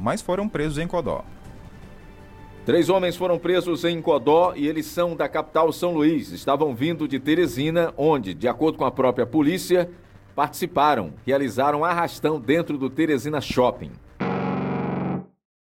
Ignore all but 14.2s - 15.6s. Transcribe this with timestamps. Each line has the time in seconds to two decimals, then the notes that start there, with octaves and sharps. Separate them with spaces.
14.21 C#2 F#2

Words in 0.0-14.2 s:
mas foram presos em Codó. Três homens foram presos em Codó e eles são da capital São Luís. Estavam vindo de Teresina, onde, de acordo com a própria polícia, participaram, realizaram arrastão dentro do Teresina Shopping.